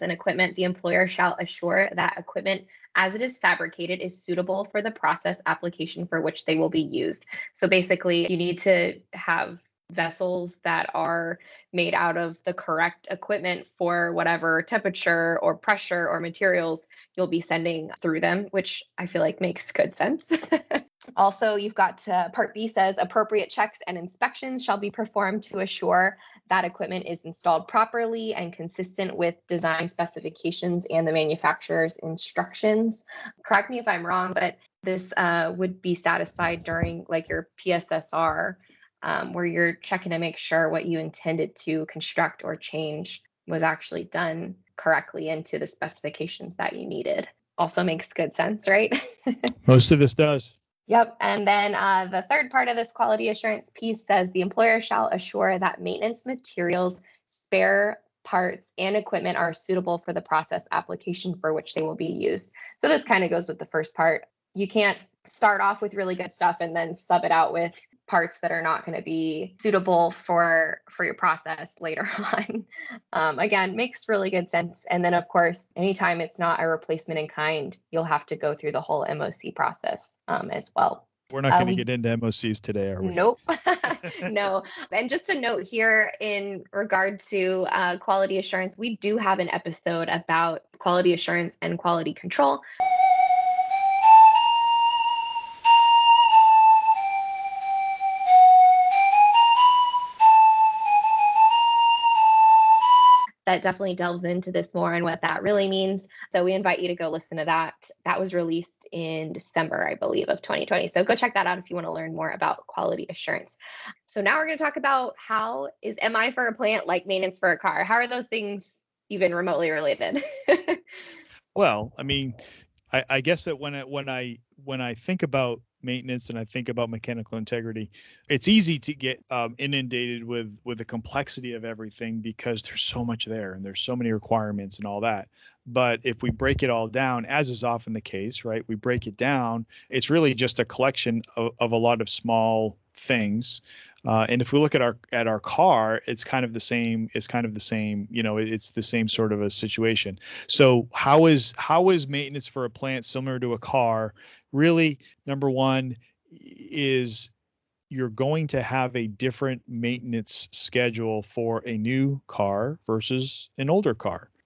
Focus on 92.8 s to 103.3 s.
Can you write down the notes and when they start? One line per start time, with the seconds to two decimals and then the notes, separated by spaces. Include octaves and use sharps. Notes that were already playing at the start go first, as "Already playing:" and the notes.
Already playing: F#5
93.69 G5
94.02 A5
94.34 A#5
95.65 A#5
96.30 A5
96.95 G5
97.60 G5
98.25 F#5
98.90 G5
99.11 G#5
99.33 A#5
99.55 B5
100.20 A5
100.84 G#5
101.02 A5
101.17 G#5
101.34 A5
101.50 A#5
102.15 A5
102.80 B5